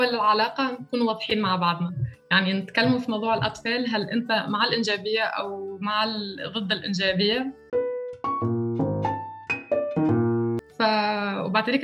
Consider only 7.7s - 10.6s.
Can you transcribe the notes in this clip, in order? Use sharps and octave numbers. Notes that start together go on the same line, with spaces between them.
B4
C#6
A#2
G#1
A5
D#7
D5
D#3
A#2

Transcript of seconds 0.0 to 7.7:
العلاقة نكون واضحين مع بعضنا. يعني نتكلموا في موضوع الأطفال هل أنت مع الإنجابية أو مع ضد الإنجابية؟